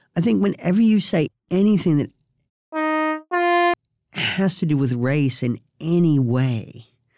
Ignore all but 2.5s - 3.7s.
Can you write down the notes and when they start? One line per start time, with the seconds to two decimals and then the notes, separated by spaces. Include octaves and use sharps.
2.75 D#4
3.33 F4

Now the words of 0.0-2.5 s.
I think whenever you say anything that